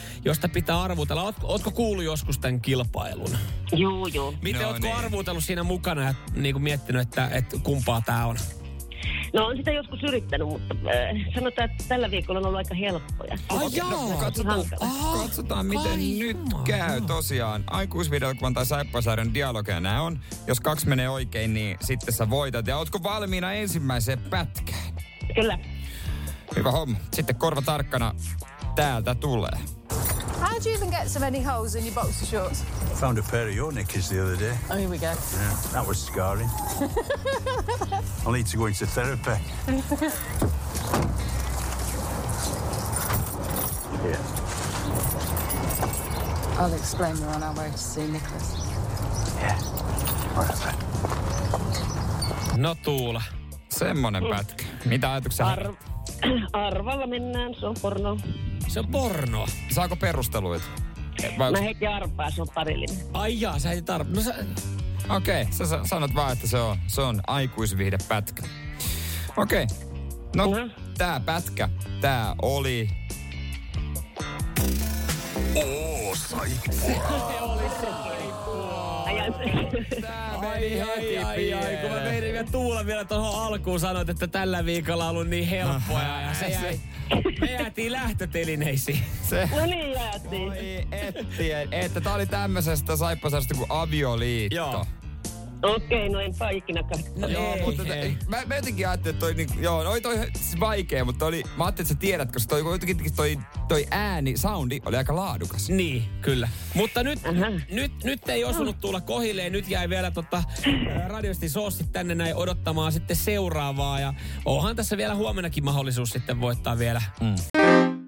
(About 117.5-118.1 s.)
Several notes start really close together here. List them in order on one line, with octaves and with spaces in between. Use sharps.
D#4 G4 F3 C4